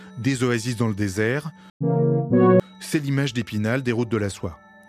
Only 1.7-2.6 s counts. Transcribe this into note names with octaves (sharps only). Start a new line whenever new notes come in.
C#3 E3 A#3
A#2 F#3 B3 F#4 C#5